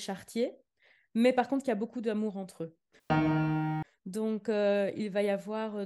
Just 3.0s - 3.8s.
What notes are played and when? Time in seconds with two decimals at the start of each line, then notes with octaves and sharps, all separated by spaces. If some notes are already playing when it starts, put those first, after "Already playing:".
3.10 D#3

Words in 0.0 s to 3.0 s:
charretiers, mais par contre, il y a beaucoup d'amour entre eux.